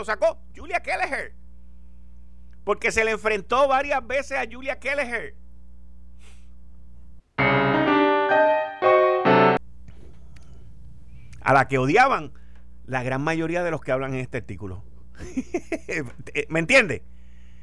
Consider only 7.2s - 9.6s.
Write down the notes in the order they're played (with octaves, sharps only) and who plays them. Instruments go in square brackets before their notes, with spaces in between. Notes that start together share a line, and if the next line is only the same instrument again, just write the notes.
[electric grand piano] C2 C#3 C7 C#7
D#4
D4 G4
D#5 G5 A5 G6
F#4 C5 D#5 G5 C#6
C3 F#3 D4 A4 E5 F#5